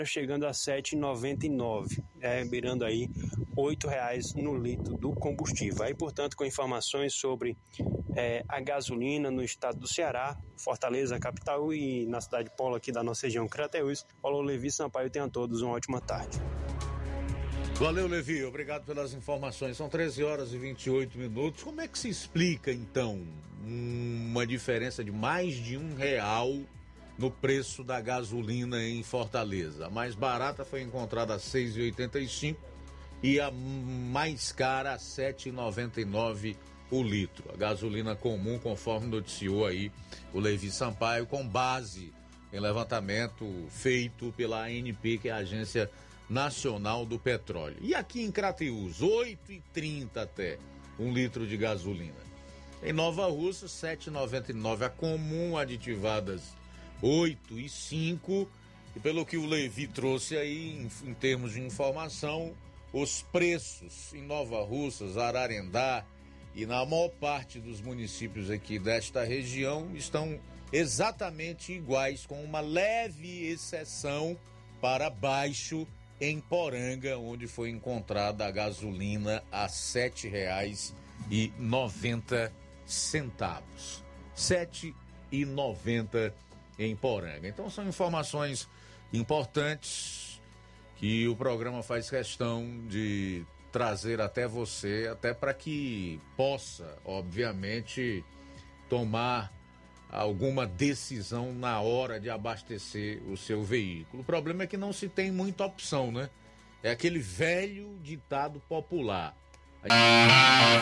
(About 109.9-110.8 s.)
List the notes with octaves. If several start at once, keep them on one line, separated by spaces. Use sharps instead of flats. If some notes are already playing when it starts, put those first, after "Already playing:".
Already playing: A#2
C3
A#2